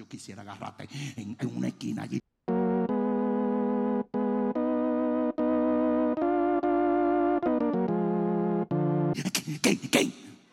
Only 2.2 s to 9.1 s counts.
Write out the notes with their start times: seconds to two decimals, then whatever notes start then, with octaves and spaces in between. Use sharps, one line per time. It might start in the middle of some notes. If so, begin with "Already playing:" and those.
2.48 F#3 A#3
2.89 G#3 B3
4.14 G#3 B3
4.55 B3 D#4
5.38 B3 D#4
6.17 D#4
6.22 D4 F4
6.63 D4 F4
7.43 F4
7.46 B3 D#4
7.60 A#3 D4
7.73 F#3 A#3
7.88 F3 G#3
8.71 D3 F3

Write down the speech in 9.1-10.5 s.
¿Qué, qué?